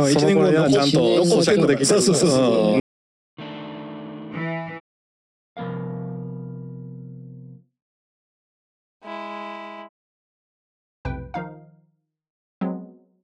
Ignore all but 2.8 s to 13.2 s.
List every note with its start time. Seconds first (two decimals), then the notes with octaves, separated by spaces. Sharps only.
3.38 D#3 A3 D4
4.34 E3
5.57 C3 F3 B3 A#4 F5
9.04 G#3 E4
11.05 B1 F2 A2 C3 B4 G5
11.34 D#3 F3 D#4 F5
12.61 F3 F#3 G#3 B3 C4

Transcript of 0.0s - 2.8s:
うん。一年後はちゃんと一年後チェックできそうそうそうそう。